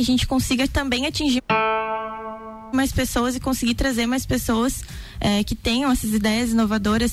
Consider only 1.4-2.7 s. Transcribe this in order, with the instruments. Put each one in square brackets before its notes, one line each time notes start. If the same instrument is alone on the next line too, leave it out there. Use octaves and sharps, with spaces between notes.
[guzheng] A3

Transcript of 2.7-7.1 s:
mais pessoas e conseguir trazer mais pessoas é, que tenham essas ideias inovadoras,